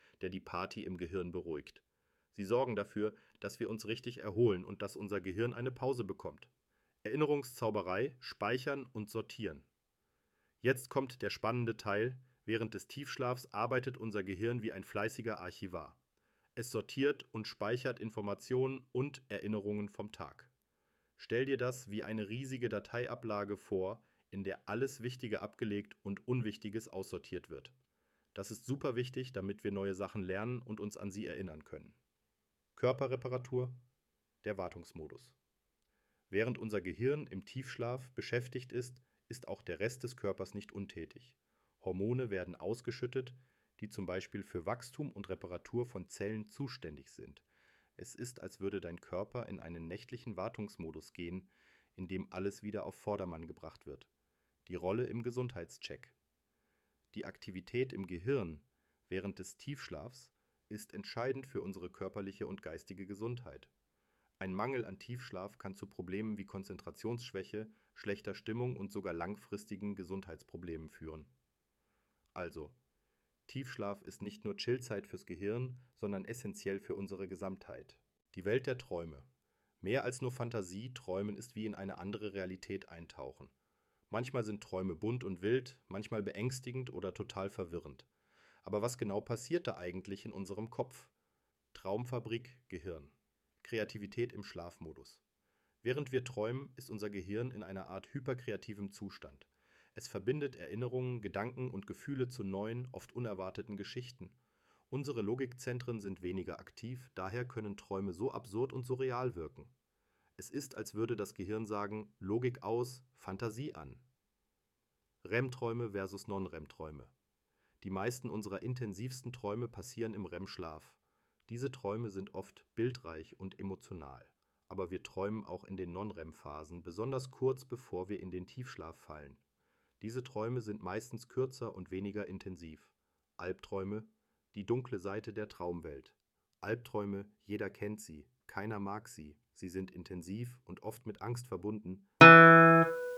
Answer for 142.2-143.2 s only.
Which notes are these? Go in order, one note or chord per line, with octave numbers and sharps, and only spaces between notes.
E3